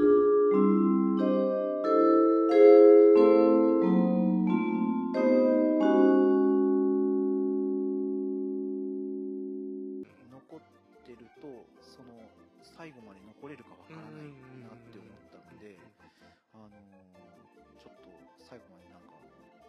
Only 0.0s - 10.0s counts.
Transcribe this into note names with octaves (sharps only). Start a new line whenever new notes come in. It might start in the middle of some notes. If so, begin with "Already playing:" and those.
Already playing: D4 F4 G#4
G3 C4 E4
D4 G4 C5 D#5
E4 A4 C5
E4 G#4 C5 F5
A3 C4 E4 A4 C5
F#3 A#3 D#4
A3 C4 F4
B3 D#4 G4 C5 D#5
G#3 C#4 F#4